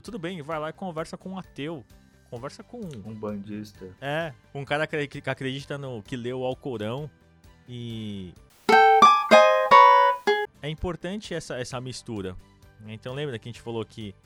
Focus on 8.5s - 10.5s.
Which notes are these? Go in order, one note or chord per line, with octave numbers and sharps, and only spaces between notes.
A4 G5
G#5 D6
C5 D#5 G#5
B4 C#5 A#5
G#4